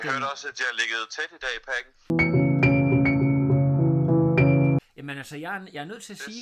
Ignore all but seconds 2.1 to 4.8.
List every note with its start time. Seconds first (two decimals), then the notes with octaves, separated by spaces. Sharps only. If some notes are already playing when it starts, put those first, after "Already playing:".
Already playing: E3 B3
2.19 C#7
2.33 C#3
2.63 C#3 D7
2.92 C#3
3.05 C#7
3.21 C#3
3.50 C#3
3.78 E3
4.08 E3
4.38 C#3 D7